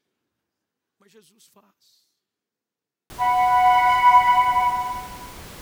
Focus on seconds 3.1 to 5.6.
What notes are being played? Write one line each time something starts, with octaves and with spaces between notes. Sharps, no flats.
F#5 B5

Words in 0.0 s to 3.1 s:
Mas Jesus faz.